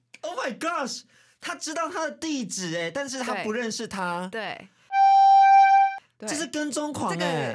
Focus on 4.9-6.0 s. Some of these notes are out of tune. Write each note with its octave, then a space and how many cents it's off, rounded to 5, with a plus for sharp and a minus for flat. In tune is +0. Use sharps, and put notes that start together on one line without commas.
G5 +0